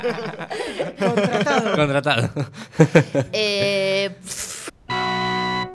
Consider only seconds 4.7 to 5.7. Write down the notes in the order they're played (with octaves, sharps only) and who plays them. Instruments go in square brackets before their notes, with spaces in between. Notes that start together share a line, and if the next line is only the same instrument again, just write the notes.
[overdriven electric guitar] B1 [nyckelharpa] F#4 [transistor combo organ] B5